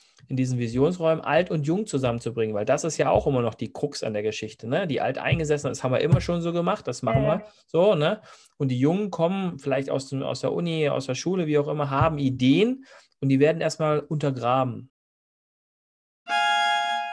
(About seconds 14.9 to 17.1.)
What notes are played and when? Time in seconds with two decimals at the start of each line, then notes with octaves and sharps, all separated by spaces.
16.27 F5 G#5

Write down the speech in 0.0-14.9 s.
in diesen Visionsräumen alt und jung zusammenzubringen, weil das ist ja auch immer noch die Krux an der Geschichte. Ne? Die Alteingesessenen, das haben wir immer schon so gemacht, das machen wir so. Ne? Und die Jungen kommen vielleicht aus, dem, aus der Uni, aus der Schule, wie auch immer, haben Ideen und die werden erstmal untergraben.